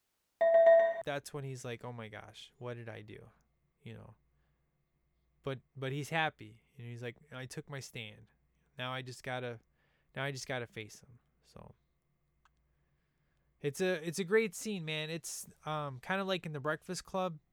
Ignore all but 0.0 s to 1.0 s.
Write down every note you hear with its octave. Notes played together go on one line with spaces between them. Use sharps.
E5
E5
E5
E5